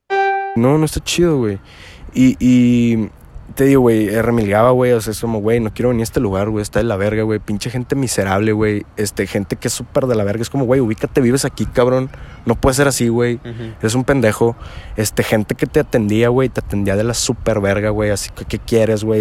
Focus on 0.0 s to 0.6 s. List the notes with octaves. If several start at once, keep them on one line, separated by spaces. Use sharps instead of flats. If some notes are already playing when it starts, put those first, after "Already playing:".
G4